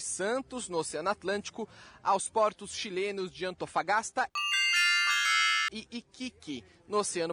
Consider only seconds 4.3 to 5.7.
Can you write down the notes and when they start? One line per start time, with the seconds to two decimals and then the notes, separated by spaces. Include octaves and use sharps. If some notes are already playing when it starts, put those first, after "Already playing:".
4.35 D6 F7
4.51 G6 B6 C7 F7
4.73 F6 A6 C7 D#7 F7
5.07 D6 F#6 G#6 G7
5.25 E6 F#6 C7 C#7